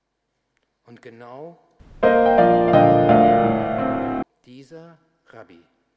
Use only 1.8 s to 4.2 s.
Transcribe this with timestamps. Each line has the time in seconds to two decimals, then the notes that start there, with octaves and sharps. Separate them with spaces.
2.03 A#3 C5 D#5
2.26 G5
2.38 F3 D5 F5
2.68 F5
2.73 D3 D#5 G5
3.09 D2 D5 F5
3.44 A2
3.78 C4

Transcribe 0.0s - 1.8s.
Und genau